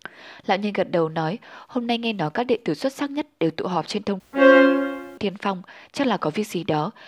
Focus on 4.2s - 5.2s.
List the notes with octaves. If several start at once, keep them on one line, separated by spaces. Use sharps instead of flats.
C#4 F4 C5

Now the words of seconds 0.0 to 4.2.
Lão nhân gật đầu nói, hôm nay nghe nói các đệ tử xuất sắc nhất đều tụ họp trên thông